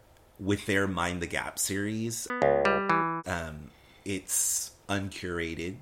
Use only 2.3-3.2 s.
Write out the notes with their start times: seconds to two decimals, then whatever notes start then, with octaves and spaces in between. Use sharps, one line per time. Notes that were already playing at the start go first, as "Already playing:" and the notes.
Already playing: B3
2.42 C#2
2.65 G3
2.90 E3